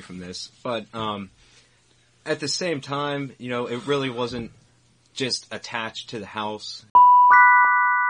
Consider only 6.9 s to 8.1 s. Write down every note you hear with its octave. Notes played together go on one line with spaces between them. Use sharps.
B5
D6 F#6 B6
B5